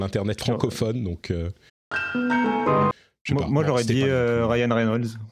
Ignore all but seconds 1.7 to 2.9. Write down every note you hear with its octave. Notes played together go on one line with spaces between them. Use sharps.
F6 G6 E7
B3
A#5 G6 C#7
A3 G#5
G2 D3 G#3 B4 C6 D#6